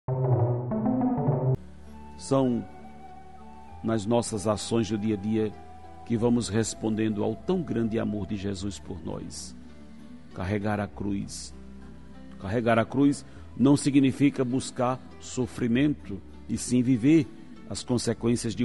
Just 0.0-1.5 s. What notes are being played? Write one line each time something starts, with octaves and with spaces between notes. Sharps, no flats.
C3
B2
A2
B2
A3
C4
B3
D3
B2
C3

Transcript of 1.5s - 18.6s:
são nas nossas ações do dia a dia que vamos respondendo ao tão grande amor de Jesus por nós. Carregar a cruz. Carregar a cruz não significa buscar sofrimento, e sim viver as consequências de